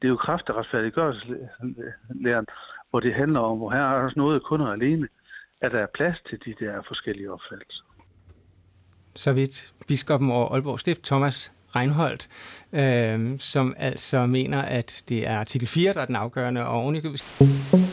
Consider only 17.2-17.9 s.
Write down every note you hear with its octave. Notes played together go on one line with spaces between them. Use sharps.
C#3
F#3